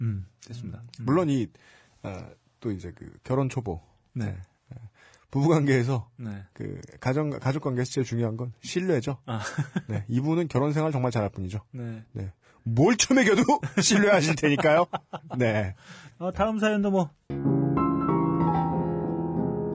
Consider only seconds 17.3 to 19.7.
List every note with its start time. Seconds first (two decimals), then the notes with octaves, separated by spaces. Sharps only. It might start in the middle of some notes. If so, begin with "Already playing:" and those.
Already playing: C#2
17.45 C#3 E3 G3
17.77 C#2 C6 E6
18.01 E6
18.08 C#3 E3 G3 A#5 C#6
18.40 E2 A#5
18.47 G#5
18.54 G5 A#5
18.72 C3 F3 G#3
19.04 E2
19.36 C3 F3 G#3